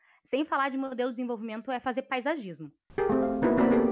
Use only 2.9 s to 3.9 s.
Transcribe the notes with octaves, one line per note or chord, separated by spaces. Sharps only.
G4 G#4 A#4
A3 C4
F5
A#3 B3 D#4 E4 F#4 B4
A#3 C4 F#4 A#4 D5 B5
B3 G4 A4